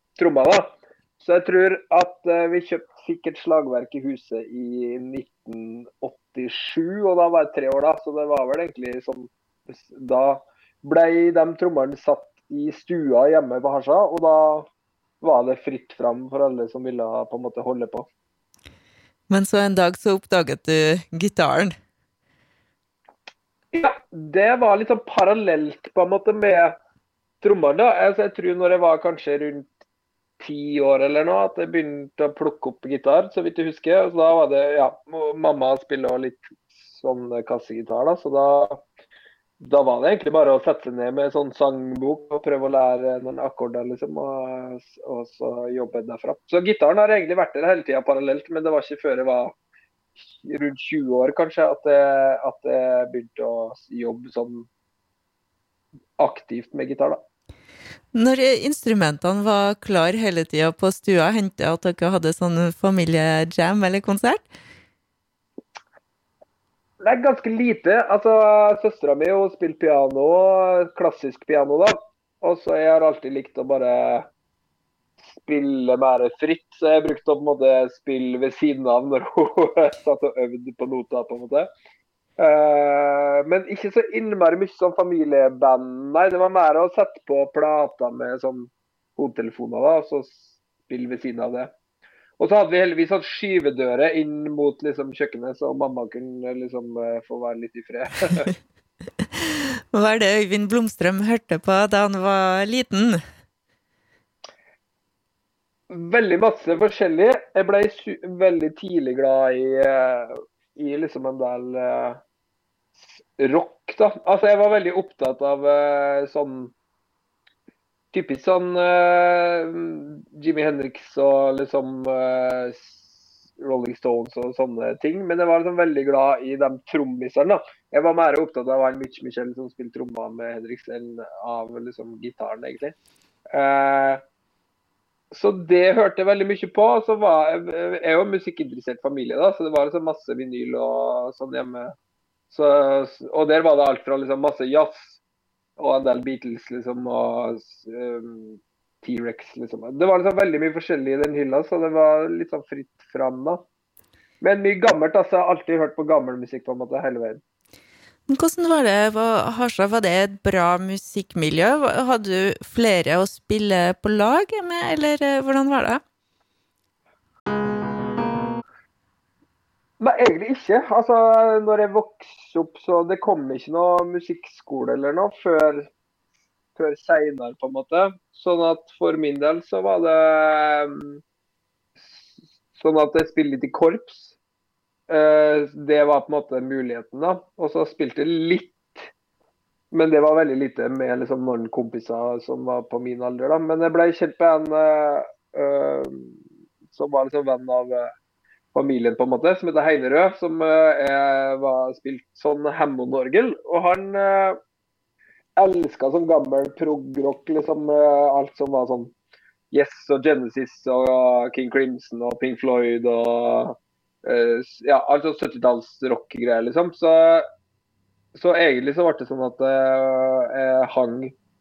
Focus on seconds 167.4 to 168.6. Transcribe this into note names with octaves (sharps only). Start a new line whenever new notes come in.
C#2 G#3
B2
C#2
B2
C#2 A#3
B2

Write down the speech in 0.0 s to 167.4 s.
trommer, da. Så jeg tror at uh, vi kjøpte sikkert slagverk i huset i 1987, og da var jeg tre år, da. Så det var vel egentlig sånn Da ble de trommene satt i stua hjemme på Hasja, og da var det fritt fram for alle som ville på en måte holde på. Men så en dag så oppdaget du gitaren. Ja, det var litt sånn parallelt på en måte med trommene. da. Altså, jeg tror når jeg var kanskje rundt ti år eller noe, at jeg begynte å plukke opp gitar, så vidt jeg husker. Så da var det, ja, Mamma spiller også litt sånn kassegitar, da, så da, da var det egentlig bare å sette seg ned med en sånn sangbok og prøve å lære noen akkorder, liksom, og, og så jobbe derfra. Så gitaren har egentlig vært der hele tida parallelt, men det var ikke før jeg var rundt 20 år kanskje, at at jeg begynte å jobbe sånn aktivt med gitar. da. Når instrumentene var klar hele tida på stua, hendte det at dere hadde sånn familiejam eller konsert? Det er ganske lite. altså Søstera mi hun spiller piano, klassisk piano, da. Og så jeg har alltid likt å bare spille mer fritt. Så jeg brukte å på en måte spille ved siden av når hun satt og øvde på nota. på en måte. Uh, men ikke så innmari mye sånn familieband. Nei, det var mer å sette på plater med sånn hodetelefoner da, og så spille ved siden av det. Og så hadde vi heldigvis hatt skyvedører inn mot liksom, kjøkkenet, så mamma kunne liksom eh, få være litt i fred. Hva er det Øyvind Blomstrøm hørte på da han var liten? Veldig masse forskjellig. Jeg ble veldig tidlig glad i, eh, i liksom en del uh, rock, da. Altså, jeg var veldig opptatt av uh, sånn Typisk sånn uh, Jimmy Henriks og liksom Rolling Stones og sånne ting. Men jeg var liksom veldig glad i de trommisene. Jeg var mer opptatt av han Mitch Michel som spilte trommer med Henriks, enn av liksom gitaren, egentlig. Eh, så det hørte jeg veldig mye på. Så var jeg, er jo en musikkinteressert familie, da, så det var liksom masse vinyl og sånn hjemme. Så, og der var det alt fra liksom masse jazz og en del Beatles liksom, og um, T-rex. liksom. Det var liksom veldig mye forskjellig i den hylla, så det var litt sånn fritt fram. da. Men mye gammelt. altså. Jeg har alltid hørt på gammel musikk på en måte hele veien. Hvordan var det på Harstad? Var det et bra musikkmiljø? Hadde du flere å spille på lag med, eller eh, hvordan var det?